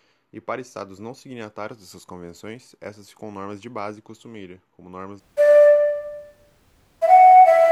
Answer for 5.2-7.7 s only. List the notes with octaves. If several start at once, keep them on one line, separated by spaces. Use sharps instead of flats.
D5
E5
F#5
E5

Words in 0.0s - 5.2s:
E para estados não signatários dessas convenções, essas ficam normas de base costumeira, como normas